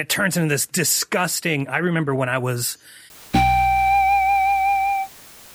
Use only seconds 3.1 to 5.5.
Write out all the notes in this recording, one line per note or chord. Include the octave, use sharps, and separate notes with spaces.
B1 G5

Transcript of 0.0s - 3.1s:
it turns into this disgusting i remember when i was